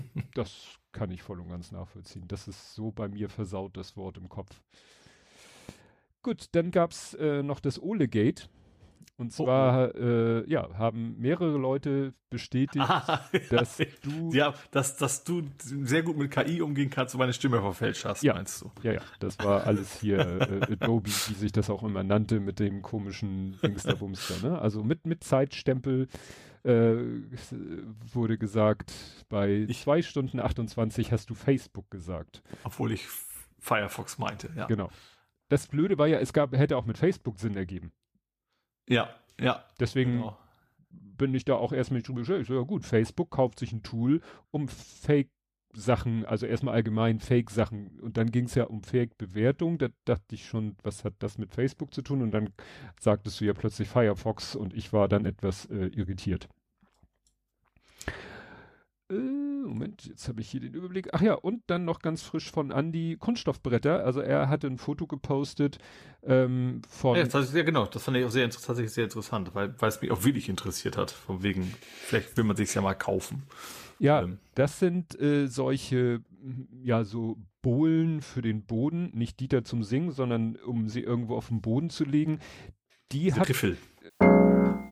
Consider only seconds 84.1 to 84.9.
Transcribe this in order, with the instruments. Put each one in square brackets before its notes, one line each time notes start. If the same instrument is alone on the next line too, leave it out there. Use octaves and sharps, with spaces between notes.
[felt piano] B1 G#3 C#4 C7